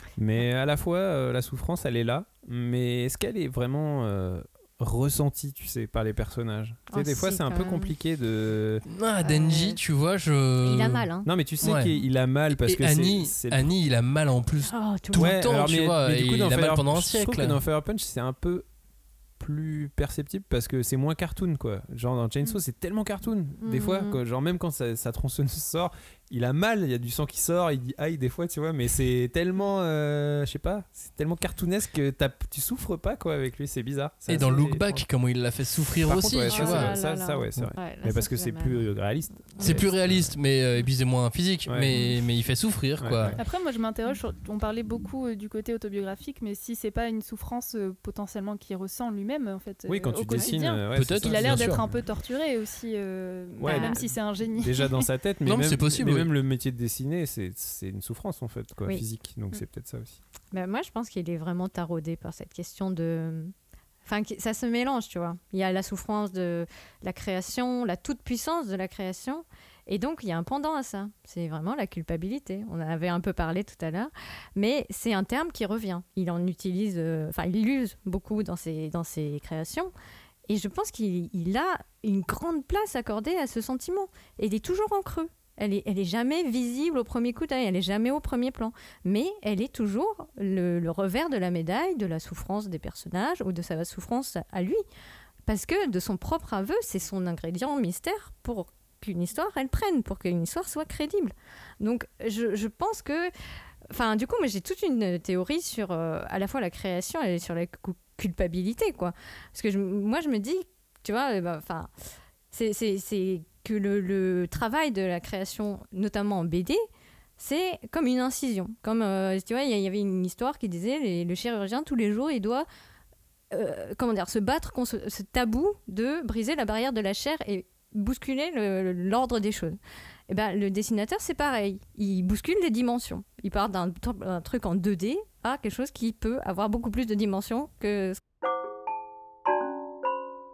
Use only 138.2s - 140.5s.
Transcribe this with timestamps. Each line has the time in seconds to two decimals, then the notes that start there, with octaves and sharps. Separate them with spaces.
138.42 E4 C5 F#5 D6
138.64 G#4
138.87 A5
139.46 D4 F#4 D5 A5 A#5 C6
139.61 C#4
140.03 C5 B5 C6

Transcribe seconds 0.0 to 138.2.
Mais à la fois, euh, la souffrance, elle est là. Mais est-ce qu'elle est vraiment euh, ressentie, tu sais, par les personnages Tu sais, Oh, Des fois, c'est un peu même. compliqué de. Ah, Denji, Euh, tu vois, je. Il a mal, hein. Non, mais tu sais Ouais. qu'il a mal parce et que Annie, c'est. c'est- Annie, il a mal en plus. Oh, tout Tout le temps. temps, tu vois, du et il a mal pendant un je trouve siècle. que dans Fire Punch, c'est un peu plus perceptible parce que c'est moins cartoon quoi. Genre dans Chainsaw Mm. c'est tellement cartoon des Mm. fois quoi. genre même quand sa, sa tronçonneuse sort, il a mal, il y a du sang qui sort, il dit aïe des fois tu vois, mais c'est tellement euh, je sais pas, c'est tellement cartoonesque que t'as- tu souffres pas quoi avec lui, c'est bizarre. C'est Et dans Look étrange. Back, comment il l'a fait souffrir Par aussi, contre, ouais, tu ça, vois. c'est- ça, là ça, ouais, c'est vrai. Ouais, là, mais parce que c'est plus réaliste. C'est plus réaliste, mais euh, et puis c'est moins physique, Ouais. mais, mais il fait souffrir, Ouais, quoi. ouais. Après, moi, je m'interroge. sur- On parlait beaucoup euh, du côté autobiographique, mais si c'est pas une souffrance euh, potentiellement qu'il ressent lui-même, en fait. Oui, euh, quand au tu dessines, euh, Peut-être. Il a l'air d'être un peu torturé aussi, euh, Ouais, bah, même si c'est un génie. déjà dans sa tête, mais même, c'est possible. Même le métier de dessiner, c'est une souffrance en fait, quoi, Oui. physique. Donc Mm. c'est peut-être ça aussi. Ben, moi, je pense qu'il est vraiment taraudé par cette question de. Enfin, ça se mélange, tu vois. Il y a la souffrance de la création, la toute-puissance de la création. Et donc, il y a un pendant à ça. C'est vraiment la culpabilité. On en avait un peu parlé tout à l'heure. Mais c'est un terme qui revient. Il en utilise. euh, Enfin, il l'use beaucoup dans ses, dans ses créations. Et je pense qu'il il a une grande place accordée à ce sentiment. Et il est toujours en creux. Elle est, jamais visible au premier coup d'œil. Elle est jamais au premier plan mais elle est toujours le, revers de la médaille de la souffrance des personnages ou de sa souffrance à lui. Parce que de son propre aveu, c'est son ingrédient mystère pour qu'une histoire, elle prenne, pour qu'une histoire soit crédible. Donc je, pense que... Enfin, du coup, moi j'ai toute une théorie sur euh, à la fois la création et sur la cu- culpabilité, quoi. Parce que moi je me dis, tu vois, euh, bah, enfin, c'est que le, travail de la création, notamment en BD, c'est comme une incision. Comme, euh, tu vois, il y, avait une histoire qui disait les- le chirurgien, tous les jours, il doit euh, comment dire, se battre contre ce, tabou de briser la barrière de la chair et bousculer le- l'ordre des choses. Et ben, le dessinateur, c'est pareil. Il bouscule les dimensions. Il part d'un truc en 2D à quelque chose qui peut avoir beaucoup plus de dimensions que ce